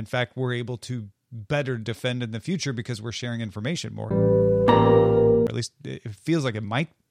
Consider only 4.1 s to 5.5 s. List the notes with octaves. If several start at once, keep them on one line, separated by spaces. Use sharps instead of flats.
A1 G3 B4
A1 A#2 G4 A#4 A#5